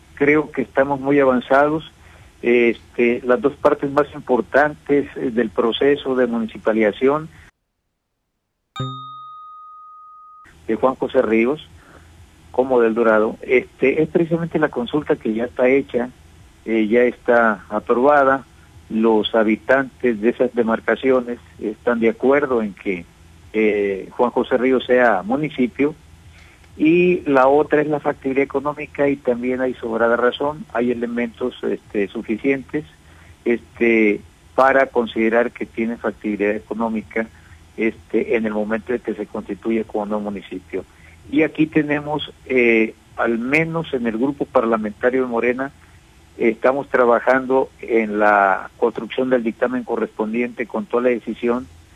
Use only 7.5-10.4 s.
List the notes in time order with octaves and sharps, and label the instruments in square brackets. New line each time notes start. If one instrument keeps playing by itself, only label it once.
[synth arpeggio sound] C3 G5 [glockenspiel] D#6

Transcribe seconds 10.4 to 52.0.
de Juan José Ríos como del Dorado, este, es precisamente la consulta que ya está hecha, eh, ya está aprobada, los habitantes de esas demarcaciones están de acuerdo en que eh, Juan José Ríos sea municipio, y la otra es la factibilidad económica y también hay sobrada razón, hay elementos este, suficientes este, para considerar que tiene factibilidad económica este, en el momento de que se constituye como un municipio. Y aquí tenemos, eh, al menos en el grupo parlamentario de Morena, estamos trabajando en la construcción del dictamen correspondiente con toda la decisión